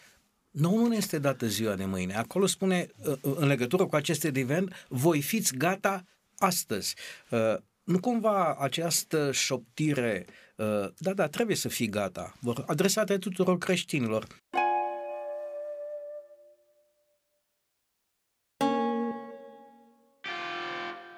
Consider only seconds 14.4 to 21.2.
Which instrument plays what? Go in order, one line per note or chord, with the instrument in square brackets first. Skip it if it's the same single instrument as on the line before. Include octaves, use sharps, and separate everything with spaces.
[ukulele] F4 F#5 G#5 [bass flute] D5
[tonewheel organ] A#3 [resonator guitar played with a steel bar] C#4
[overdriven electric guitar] F4 G4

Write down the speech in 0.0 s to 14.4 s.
Nu, nu este dată ziua de mâine. Acolo spune, în legătură cu acest event, voi fiți gata astăzi nu cumva această șoptire, uh, da, da, trebuie să fii gata, vor adresate tuturor creștinilor,